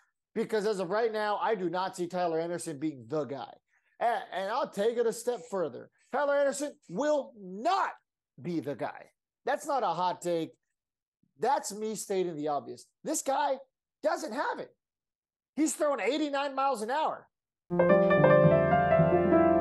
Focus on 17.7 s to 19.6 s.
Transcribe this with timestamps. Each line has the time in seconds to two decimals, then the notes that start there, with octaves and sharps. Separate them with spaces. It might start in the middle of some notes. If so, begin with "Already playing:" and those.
Already playing: F3
17.79 C5
17.89 G3 D5
18.10 D5
18.17 D3
18.24 C5
18.30 D5
18.44 F2
18.51 E5
18.71 F2 F5
18.91 E5
18.99 F2
19.12 F4
19.25 G3
19.32 E4